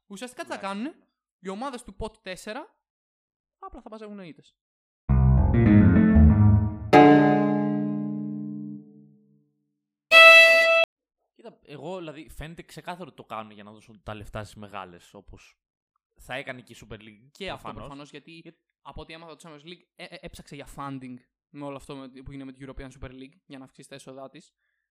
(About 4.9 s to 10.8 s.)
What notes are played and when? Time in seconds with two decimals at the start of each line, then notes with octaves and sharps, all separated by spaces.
5.09 C2
5.38 F1
5.54 A#2
5.66 G#2
5.81 F2
5.96 A3
6.15 D#2
6.30 G#2
6.93 D3 G#3
10.11 E5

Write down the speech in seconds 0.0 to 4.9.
Ουσιαστικά τι θα κάνουν, οι ομάδες του pot 4 απλά θα μαζεύουν ήττε.